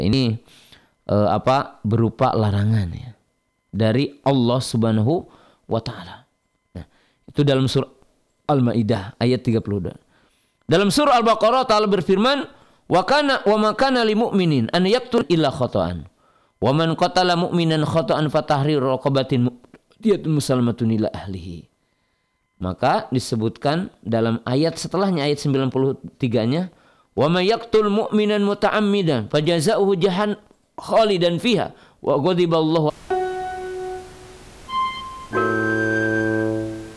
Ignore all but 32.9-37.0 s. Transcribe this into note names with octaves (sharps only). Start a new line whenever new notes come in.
F#4
C6
A2 D#4 F#4 A#4 G6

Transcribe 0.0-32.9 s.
ini uh, apa berupa larangan ya dari Allah Subhanahu wa taala. Nah, itu dalam surah Al-Maidah ayat 32. Dalam surah Al-Baqarah taala berfirman, "Wa kana wa makana lil mu'minin an yaqtul illa khata'an. Wa man qatala mu'minan khata'an fatahrir raqabatin mu'minatun muslimatun ila ahlihi." Maka disebutkan dalam ayat setelahnya ayat 93-nya Wa may yaqtul mu'minan muta'ammidan fajaza'uhu jahan khalidan fiha wa ghadiballahu